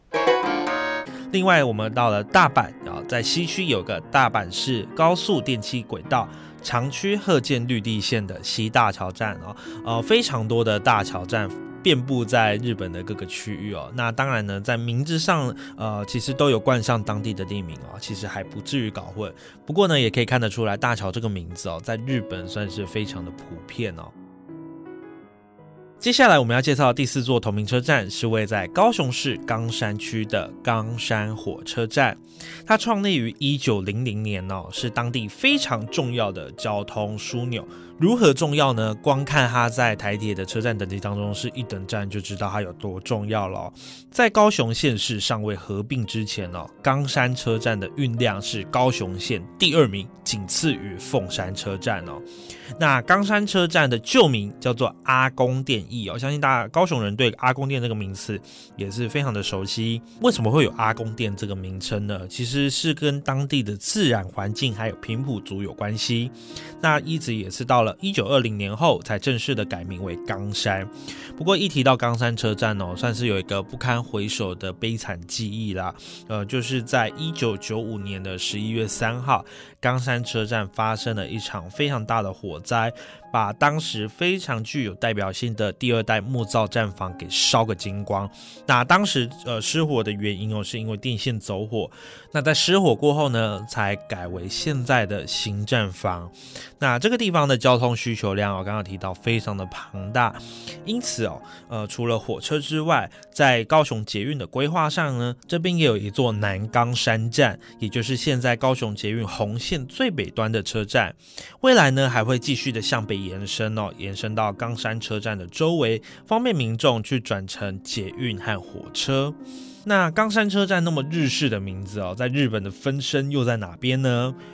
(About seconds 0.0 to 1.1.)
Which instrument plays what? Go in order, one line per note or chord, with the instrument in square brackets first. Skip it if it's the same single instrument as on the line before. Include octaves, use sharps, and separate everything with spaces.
[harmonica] E4 C5 G#5 [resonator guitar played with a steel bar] A#4 C#5
[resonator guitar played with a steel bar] F#4 B4
[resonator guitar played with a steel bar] G#2 A#3 [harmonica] D3 F3
[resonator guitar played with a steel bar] A#2 [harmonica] D#4 C#5